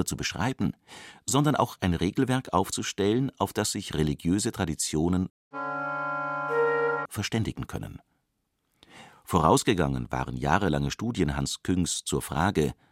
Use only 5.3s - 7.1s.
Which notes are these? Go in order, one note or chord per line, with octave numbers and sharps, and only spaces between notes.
D3 C#4
A#4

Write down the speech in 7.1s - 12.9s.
verständigen können. Vorausgegangen waren jahrelange Studien Hans Küngs zur Frage,